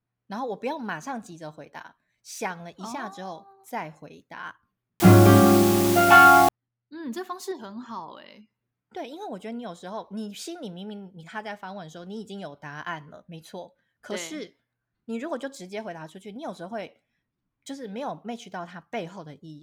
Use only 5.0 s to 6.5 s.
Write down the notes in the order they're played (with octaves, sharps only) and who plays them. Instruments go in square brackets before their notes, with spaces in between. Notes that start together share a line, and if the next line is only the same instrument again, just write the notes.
[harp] G#2 F#3 C#4 F4
C#4 G4
F5
F5 F#5 G#5 A5 C#6 F6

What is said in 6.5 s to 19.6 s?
哦、嗯，这方式很好哎。对，因为我觉得你有时候你心里明明你他在发问的时候，你已经有答案了，没错。可是你如果就直接回答出去，你有时候会 就是没有 match 到他背后的意义。